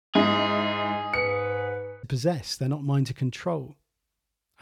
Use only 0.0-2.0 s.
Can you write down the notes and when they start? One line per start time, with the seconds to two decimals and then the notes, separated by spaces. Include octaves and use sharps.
0.15 G#2 E4 G#4
1.14 G#2 B4 C#7